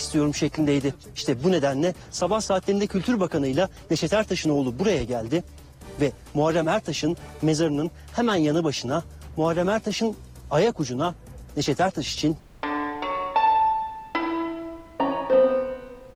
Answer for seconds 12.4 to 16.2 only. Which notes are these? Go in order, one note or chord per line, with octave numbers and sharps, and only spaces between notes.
D3
F#3
A5
E4
E3 C#4 A#5
B3 C4 C5